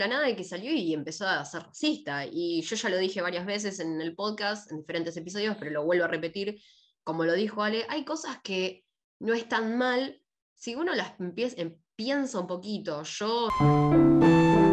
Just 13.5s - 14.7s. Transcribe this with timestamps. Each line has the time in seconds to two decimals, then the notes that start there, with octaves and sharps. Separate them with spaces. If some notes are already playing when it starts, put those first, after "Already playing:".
Already playing: C6
13.60 D3
13.91 C4 E4
14.22 E3 A5
14.53 G3 E4